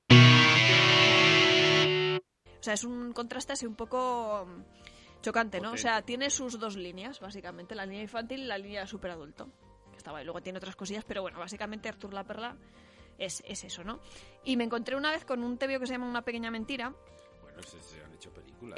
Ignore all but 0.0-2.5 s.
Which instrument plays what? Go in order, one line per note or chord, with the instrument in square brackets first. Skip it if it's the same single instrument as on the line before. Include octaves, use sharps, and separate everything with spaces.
[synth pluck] B2 [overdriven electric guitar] D#3 [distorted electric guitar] E4 C#5
[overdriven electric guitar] F#4 D5